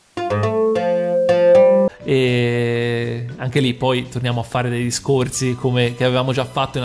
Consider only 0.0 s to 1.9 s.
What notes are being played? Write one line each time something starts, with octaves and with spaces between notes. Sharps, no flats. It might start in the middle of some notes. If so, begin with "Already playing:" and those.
F4
G#2
A3
F3
F3
G3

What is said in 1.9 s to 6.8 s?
e anche lì poi torniamo a fare dei discorsi come che avevamo già fatto in